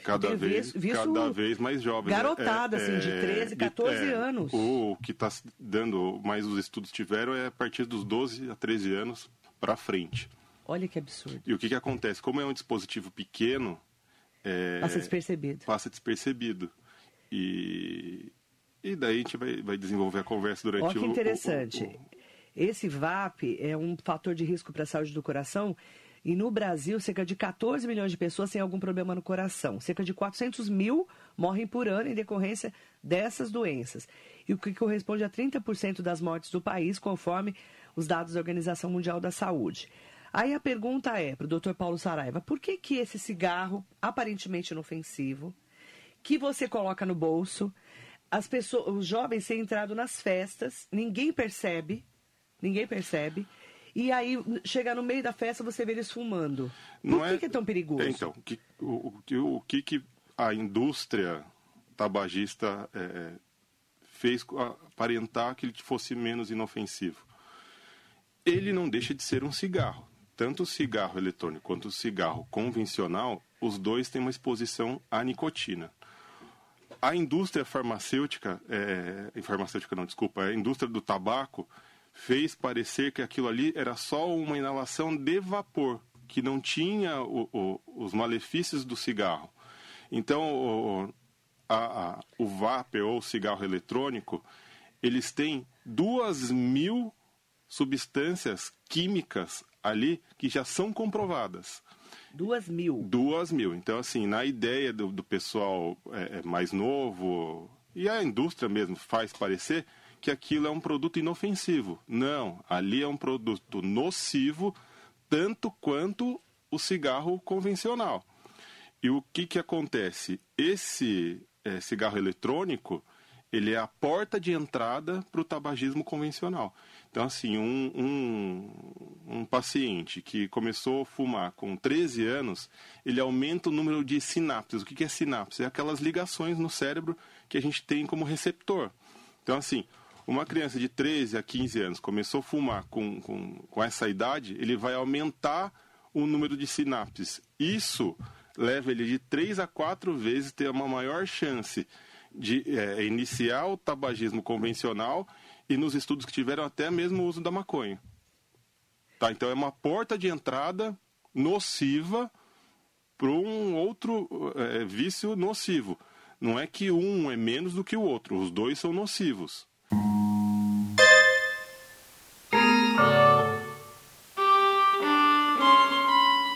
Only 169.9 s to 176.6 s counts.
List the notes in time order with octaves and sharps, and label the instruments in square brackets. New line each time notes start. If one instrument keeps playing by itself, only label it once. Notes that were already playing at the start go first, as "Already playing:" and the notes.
[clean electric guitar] G#2
[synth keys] C5 D#5 C6 [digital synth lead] A6
[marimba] A3 B3 [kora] G#4 A#4 [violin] D#6 F6
[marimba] G#2 C#3 [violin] F#4 A4 [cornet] D5
[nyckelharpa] G4
D4
C#4 C6
B5